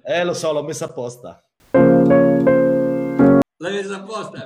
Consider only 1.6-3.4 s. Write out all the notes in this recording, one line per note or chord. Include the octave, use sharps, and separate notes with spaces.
C#3 F3 A#3 C5
C#5
C5
C#3 F#3 A#3 C#4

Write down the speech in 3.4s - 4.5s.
L'hai messa apposta?